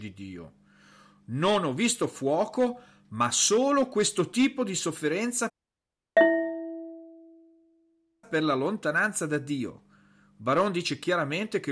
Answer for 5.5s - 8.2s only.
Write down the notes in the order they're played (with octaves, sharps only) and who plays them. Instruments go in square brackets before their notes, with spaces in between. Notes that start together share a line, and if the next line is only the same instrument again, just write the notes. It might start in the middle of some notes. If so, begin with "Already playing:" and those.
[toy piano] E4 E5